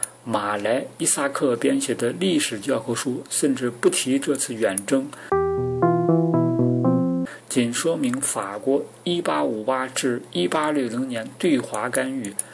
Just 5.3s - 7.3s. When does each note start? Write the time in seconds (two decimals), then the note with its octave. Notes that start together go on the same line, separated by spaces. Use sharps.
5.32 E2 G4
5.58 B2
5.82 E3 F4
6.09 E3
6.34 B2 E4
6.59 B2
6.85 F3 C4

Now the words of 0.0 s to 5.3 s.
马来·伊萨克编写的历史教科书甚至不提这次远征，